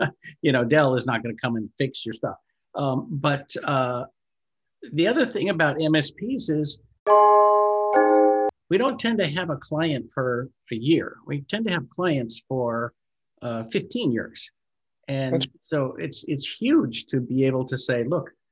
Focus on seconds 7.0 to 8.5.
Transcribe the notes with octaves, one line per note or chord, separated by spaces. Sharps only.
G#4 D#5 G#5 C6
D#4 G#4 C5 G5